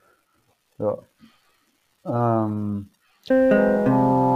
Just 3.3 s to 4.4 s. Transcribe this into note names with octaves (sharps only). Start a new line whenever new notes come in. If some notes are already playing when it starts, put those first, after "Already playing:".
Already playing: C4
E3 F#3 G#3
C3 F3 G3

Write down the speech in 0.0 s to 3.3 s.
Ja. Ähm,